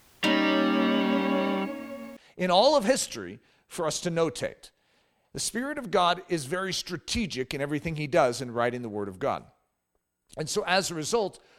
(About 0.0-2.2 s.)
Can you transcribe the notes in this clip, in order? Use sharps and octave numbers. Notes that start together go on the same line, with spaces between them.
G3 A#3 C#4 D#4 C#5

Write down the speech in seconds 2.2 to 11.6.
in all of history for us to notate. The Spirit of God is very strategic in everything he does in writing the Word of God. And so, as a result,